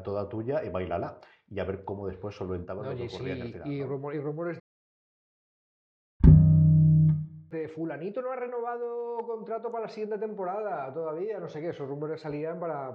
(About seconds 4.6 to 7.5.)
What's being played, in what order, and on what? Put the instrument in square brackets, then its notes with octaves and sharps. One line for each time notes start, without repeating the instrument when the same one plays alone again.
[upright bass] F#2 D#3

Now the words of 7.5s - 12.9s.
de Fulanito no ha renovado contrato para la siguiente temporada todavía, no sé qué. Esos rumores salían para,